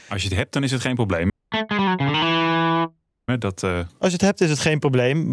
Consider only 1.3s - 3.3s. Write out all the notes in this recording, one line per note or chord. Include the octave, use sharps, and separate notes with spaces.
A3
G#3
G3
F#3
C#3
D3
D#3
E3